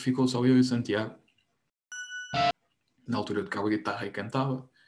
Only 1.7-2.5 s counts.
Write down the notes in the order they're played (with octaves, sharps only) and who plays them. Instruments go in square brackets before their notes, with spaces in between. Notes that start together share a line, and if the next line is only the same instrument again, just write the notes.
[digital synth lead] F#6
[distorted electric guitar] D3 E5 [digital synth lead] F5